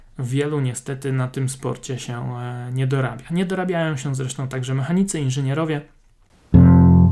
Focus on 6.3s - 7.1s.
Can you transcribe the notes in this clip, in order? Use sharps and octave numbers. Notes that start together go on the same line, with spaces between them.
F2 C3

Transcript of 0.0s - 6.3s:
wielu niestety na tym sporcie się e, nie dorabia. Nie dorabiają się zresztą także mechanicy, inżynierowie.